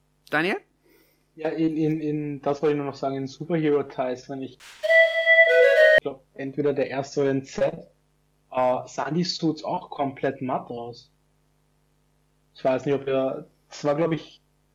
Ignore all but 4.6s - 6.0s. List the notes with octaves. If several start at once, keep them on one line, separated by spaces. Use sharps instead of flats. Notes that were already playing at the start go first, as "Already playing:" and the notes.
D#5
E5
B4
C#5
D#5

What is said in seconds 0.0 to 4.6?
Daniel? Ja, in, in, in, das wollte ich nur noch sagen, in Superhero Ties, wenn ich